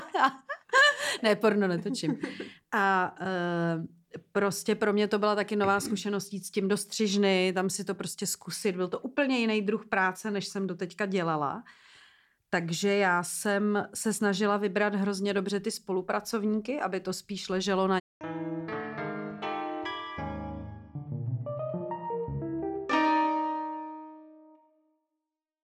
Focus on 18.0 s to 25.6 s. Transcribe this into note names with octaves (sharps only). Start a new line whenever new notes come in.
E3 D#4
D3 A3
D#3 G#3 F5
D#4 F4 G4 A4
B5 D6 G#6
D#2 G#2 C#4
D3
A#2
C3
D5
D#5
F3
A#5
A#4
C#2
E4
G4
D#4 F#4 D5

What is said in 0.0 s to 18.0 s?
ne, porno netočím. A uh, prostě pro mě to byla taky nová zkušenost jít s tím do střižny, tam si to prostě zkusit. Byl to úplně jiný druh práce, než jsem doteďka dělala. Takže já jsem se snažila vybrat hrozně dobře ty spolupracovníky, aby to spíš leželo na